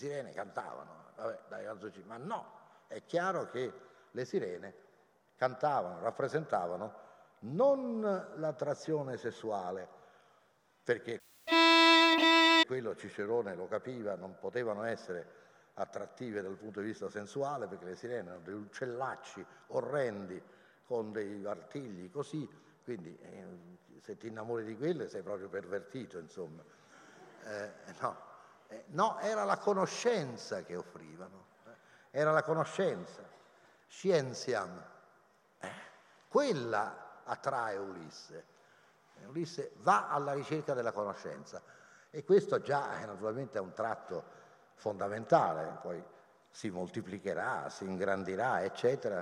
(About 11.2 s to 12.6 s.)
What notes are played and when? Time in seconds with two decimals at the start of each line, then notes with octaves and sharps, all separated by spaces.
11.50 E4
12.20 E4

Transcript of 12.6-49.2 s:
quello Cicerone lo capiva, non potevano essere attrattive dal punto di vista sensuale, perché le sirene erano dei uccellacci orrendi con dei artigli così, quindi eh, se ti innamori di quelle sei proprio pervertito, insomma. Eh, no. Eh, no, era la conoscenza che offrivano, eh. era la conoscenza scienziam. Eh, quella attrae Ulisse. Ulisse va alla ricerca della conoscenza e questo già è naturalmente un tratto fondamentale, poi si moltiplicherà, si ingrandirà, eccetera,